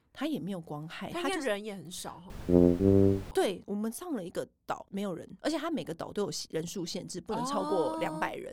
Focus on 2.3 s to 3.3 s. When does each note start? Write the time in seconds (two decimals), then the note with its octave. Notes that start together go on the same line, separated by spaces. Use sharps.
2.49 F2
2.80 G2